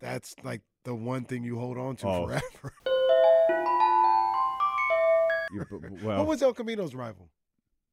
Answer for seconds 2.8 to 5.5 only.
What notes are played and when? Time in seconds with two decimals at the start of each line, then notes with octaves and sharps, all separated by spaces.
2.86 C5
3.09 E5
3.24 G#5
3.49 F4
3.66 B5
3.80 A5
4.04 G5
4.34 C6
4.60 D6
4.78 C#7
4.90 E5
5.30 G#6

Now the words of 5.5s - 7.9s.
you- well- what was El Camino's rival?